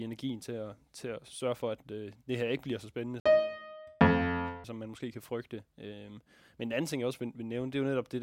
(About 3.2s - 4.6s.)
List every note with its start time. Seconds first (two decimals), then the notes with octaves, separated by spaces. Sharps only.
3.25 D#5
4.01 F2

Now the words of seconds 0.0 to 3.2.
energien til at, til at sørge for, at øh, det her ikke bliver så spændende,